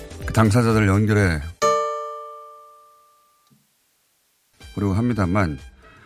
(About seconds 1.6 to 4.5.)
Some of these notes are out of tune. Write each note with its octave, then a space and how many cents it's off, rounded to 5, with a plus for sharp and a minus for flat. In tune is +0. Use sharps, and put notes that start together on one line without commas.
A4 +40 D5 +15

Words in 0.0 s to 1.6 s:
그 당사자들 연결해